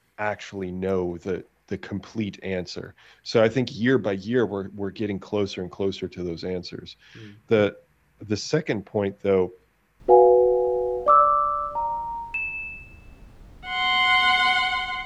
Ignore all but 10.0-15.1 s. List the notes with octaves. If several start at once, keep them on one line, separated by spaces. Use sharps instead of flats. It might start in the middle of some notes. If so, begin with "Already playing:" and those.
F#4 B4 F5 F#5 G#5
D5 D6 E6
A#5
E7
F#5 C6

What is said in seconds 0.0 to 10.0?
actually know the the complete answer. So I think year by year we're we're getting closer and closer to those answers. The the second point though